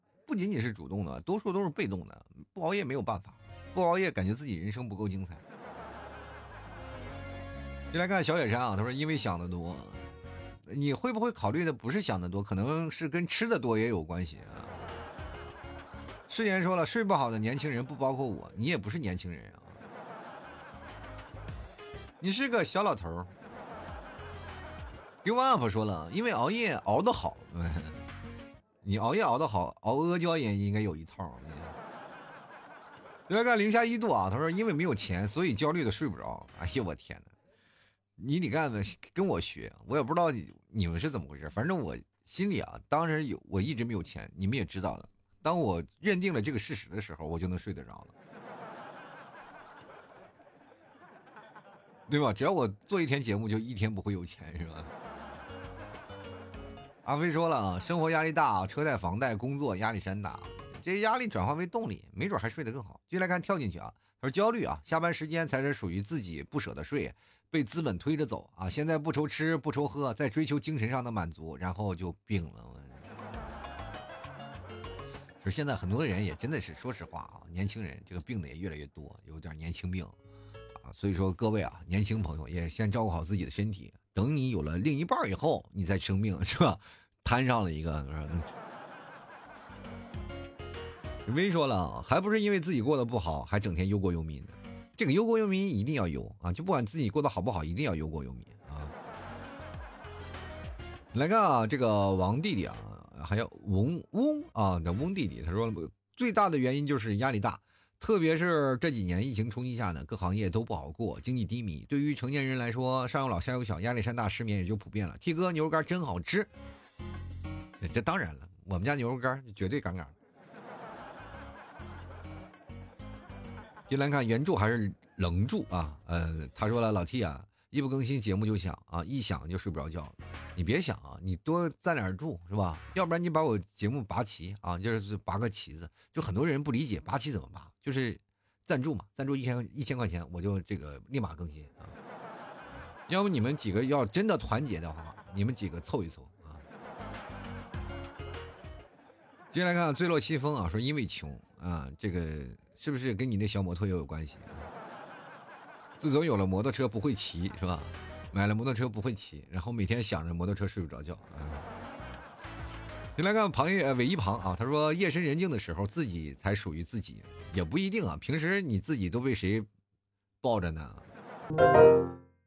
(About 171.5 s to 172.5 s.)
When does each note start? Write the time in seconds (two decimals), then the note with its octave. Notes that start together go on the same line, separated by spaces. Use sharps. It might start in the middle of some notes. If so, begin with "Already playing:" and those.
Already playing: D#3
171.58 C3 C5 F5
171.74 F2 A#4 D#5